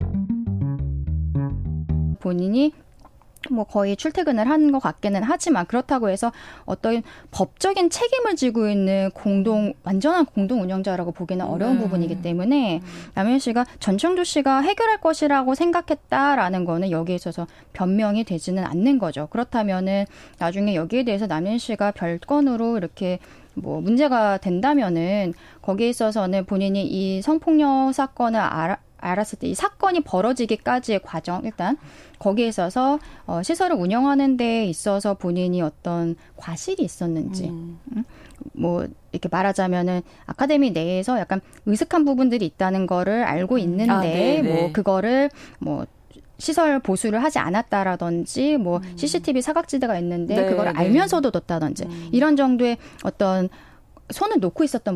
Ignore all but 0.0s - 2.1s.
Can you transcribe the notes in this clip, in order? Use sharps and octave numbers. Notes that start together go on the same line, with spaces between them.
F1
G3
A#3
G2
C#3
C#2
D#2
C#3
F#1
D#2
D#2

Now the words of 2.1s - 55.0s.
본인이 뭐 거의 출퇴근을 한것 같기는 하지만 그렇다고 해서 어떤 법적인 책임을 지고 있는 공동 완전한 공동 운영자라고 보기는 어려운 네. 부분이기 때문에 남현 씨가 전청조 씨가 해결할 것이라고 생각했다라는 거는 여기에 있어서 변명이 되지는 않는 거죠. 그렇다면은 나중에 여기에 대해서 남현 씨가 별건으로 이렇게 뭐 문제가 된다면은 거기에 있어서는 본인이 이 성폭력 사건을 알아 알았을 때이 사건이 벌어지기까지의 과정 일단 거기에 있어서 어, 시설을 운영하는 데 있어서 본인이 어떤 과실이 있었는지 음. 음? 뭐 이렇게 말하자면은 아카데미 내에서 약간 의식한 부분들이 있다는 거를 알고 음. 있는데 아, 네, 네. 뭐 그거를 뭐 시설 보수를 하지 않았다라든지 뭐 음. CCTV 사각지대가 있는데 네, 그걸 네. 알면서도 뒀다든지 음. 이런 정도의 어떤 손을 놓고 있었던